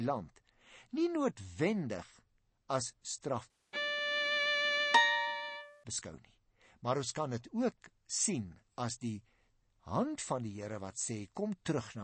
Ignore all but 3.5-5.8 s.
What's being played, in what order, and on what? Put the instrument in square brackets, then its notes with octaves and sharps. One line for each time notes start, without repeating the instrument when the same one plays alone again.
[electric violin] D5
[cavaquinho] A#5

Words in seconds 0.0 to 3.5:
die land nie noodwendig as straf